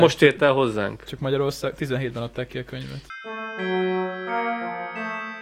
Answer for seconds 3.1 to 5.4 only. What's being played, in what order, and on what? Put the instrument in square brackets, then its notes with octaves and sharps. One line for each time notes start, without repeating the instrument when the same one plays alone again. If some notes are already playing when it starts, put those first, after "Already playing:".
Already playing: [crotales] E6 G6 C7 D#7
[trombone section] A3
[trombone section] F#3 [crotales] G#6 B6 D7 G7
[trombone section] A#3 [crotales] D#6 G#6 C#7
[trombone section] F3
[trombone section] A3 [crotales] D#6 G6 B6 E7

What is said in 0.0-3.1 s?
Most ért el hozzánk. Csak Magyarország 17-ben adták ki a könyvet.